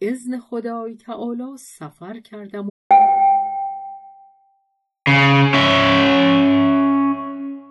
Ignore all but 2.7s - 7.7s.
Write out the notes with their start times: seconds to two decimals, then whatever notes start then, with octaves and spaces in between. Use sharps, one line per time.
2.91 G5
5.07 C#3
5.54 C#4 E5